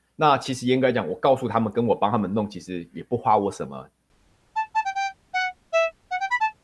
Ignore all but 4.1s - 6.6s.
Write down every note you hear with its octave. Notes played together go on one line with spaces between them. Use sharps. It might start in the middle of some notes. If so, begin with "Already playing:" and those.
A5
A5
G5
G5
F#5
E5
F#5
G5
B5
A5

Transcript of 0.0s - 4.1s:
那其实严格来讲，我告诉他们跟我帮他们弄，其实也不花我什么